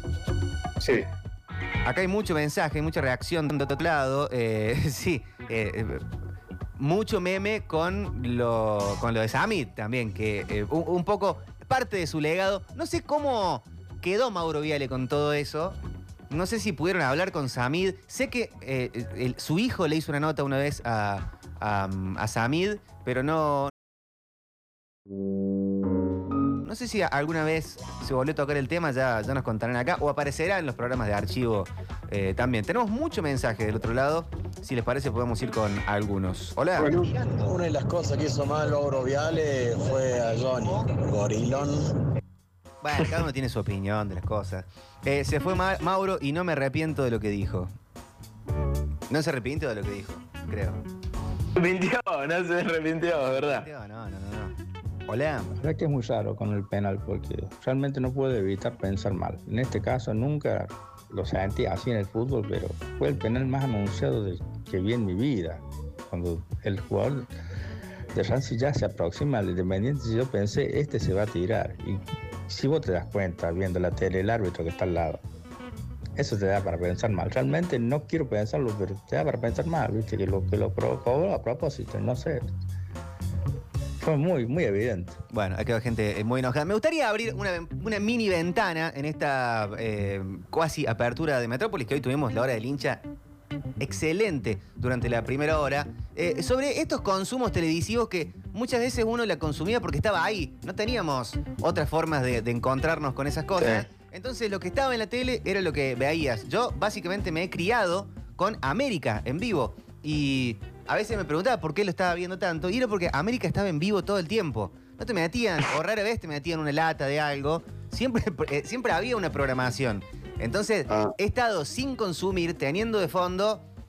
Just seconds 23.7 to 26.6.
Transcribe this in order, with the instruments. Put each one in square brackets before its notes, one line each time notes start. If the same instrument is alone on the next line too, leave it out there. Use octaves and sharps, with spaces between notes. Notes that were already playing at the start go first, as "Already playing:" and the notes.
[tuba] G2
[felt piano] F#2
[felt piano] F#1 D#6 [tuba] C#3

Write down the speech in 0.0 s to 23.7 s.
Sí. Acá hay mucho mensaje, mucha reacción de otro lado. Eh, sí, eh, mucho meme con lo, con lo de Samit también, que un, poco parte de su legado. No sé cómo quedó Mauro Viale con todo eso. No sé si pudieron hablar con Samid. Sé que su hijo le hizo una nota una vez a, a, Samid, pero no,